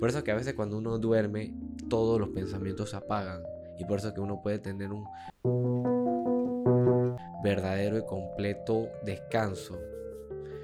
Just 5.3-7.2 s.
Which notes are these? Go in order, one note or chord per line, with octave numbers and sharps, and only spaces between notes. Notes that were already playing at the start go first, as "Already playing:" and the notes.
B2
B3
B3
F4
B3
B3
B2
B2